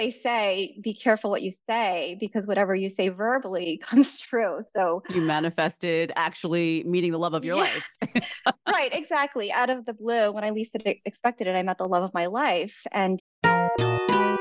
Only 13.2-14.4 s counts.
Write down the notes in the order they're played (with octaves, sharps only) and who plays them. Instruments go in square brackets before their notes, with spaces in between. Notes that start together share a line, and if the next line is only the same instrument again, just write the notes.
[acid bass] F3 [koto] A#4 [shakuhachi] F5
[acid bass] A#2 [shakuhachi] F#4 [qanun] D#5 A5
[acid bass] G#3 [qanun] G4 B4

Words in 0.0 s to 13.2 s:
they say be careful what you say because whatever you say verbally comes true. So you manifested actually meeting the love of your yeah. life. right, exactly. Out of the blue, when I least expected it, I met the love of my life. And